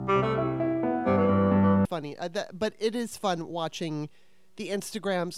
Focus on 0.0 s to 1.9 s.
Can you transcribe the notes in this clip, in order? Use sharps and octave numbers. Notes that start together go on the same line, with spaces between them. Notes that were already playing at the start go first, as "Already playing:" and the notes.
Already playing: C2
G3
C3
A3
E4
E4
B3
G2 C3
E3
G2
G2
E3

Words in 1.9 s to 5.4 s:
funny. Uh, that, but it is fun watching the Instagrams